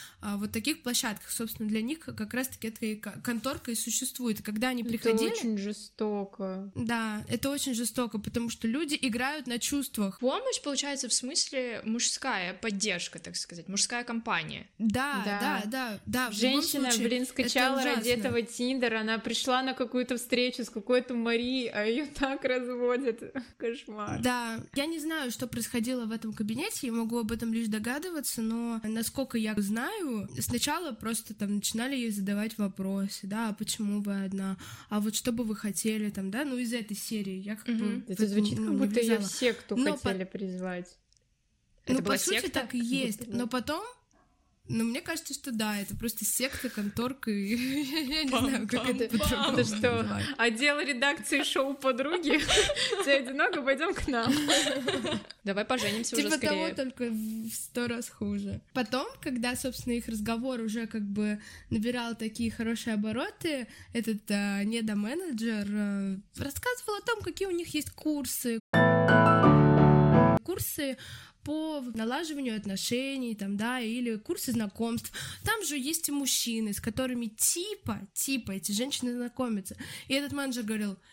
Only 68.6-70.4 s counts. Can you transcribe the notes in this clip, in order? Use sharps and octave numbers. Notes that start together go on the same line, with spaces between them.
A2 E3 B3 A6
A2 E3 B3 F#6
E6
D2 D3 F#3 A3 D6
D2 D3 F#3 A3
A2 E3 B3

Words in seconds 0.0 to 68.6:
а, вот таких площадках. Собственно, для них как раз-таки эта конторка и существует. И когда они приходили... Это очень жестоко. Да, это очень жестоко, потому что люди играют на чувствах. Помощь, получается, в смысле мужская поддержка, так сказать, мужская компания. Да, да, да, да. да Женщина, случае, блин, скачала ради этого Тиндер, она пришла на какую-то встречу с какой-то Марией, а ее так разводят. Кошмар. Да, я не знаю, что происходило в этом кабинете, я могу об этом лишь догадываться, но насколько я знаю, сначала просто там начинали ей задавать вопросы, да, а почему вы одна, а вот что бы вы хотели там, да, ну из этой серии. Я как угу. бы... Это звучит, ну, как будто ее все, кто хотели по... призвать. Ну, по сути, секта? так и есть. Но потом ну, мне кажется, что да, это просто секта, конторка, и я не знаю, как это Это что, отдел редакции шоу «Подруги»? Ты одиноко, пойдем к нам. Давай поженимся уже скорее. Типа того, только в сто раз хуже. Потом, когда, собственно, их разговор уже как бы набирал такие хорошие обороты, этот э, недоменеджер э, рассказывал о том, какие у них есть курсы.